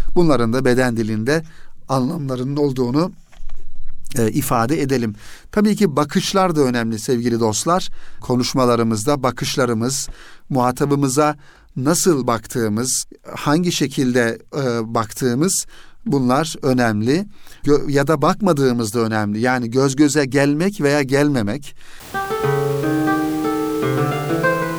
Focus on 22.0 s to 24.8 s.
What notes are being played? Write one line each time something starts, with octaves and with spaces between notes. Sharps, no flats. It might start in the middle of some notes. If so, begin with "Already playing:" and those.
G4
A4
C#3
D#3
G4
A4
C3
D3
F5
E3
C5
B4